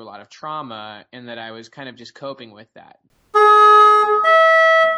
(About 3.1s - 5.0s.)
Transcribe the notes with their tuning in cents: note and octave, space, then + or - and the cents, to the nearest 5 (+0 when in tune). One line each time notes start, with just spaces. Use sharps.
G#4 +25
E5 -25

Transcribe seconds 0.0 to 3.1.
a lot of trauma and that I was kind of just coping with that.